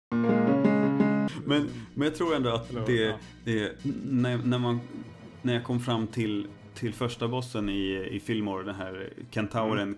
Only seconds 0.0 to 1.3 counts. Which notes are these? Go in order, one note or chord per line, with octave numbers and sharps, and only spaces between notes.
A#2
A#3
G#3
C#3 C#4
G#3
C#3
G#3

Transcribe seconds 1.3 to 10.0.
men, men jag tror ändå att det, ja. det när, när, man, när jag kom fram till, till första bossen i, i Fillmore, den här kentauren, Mm.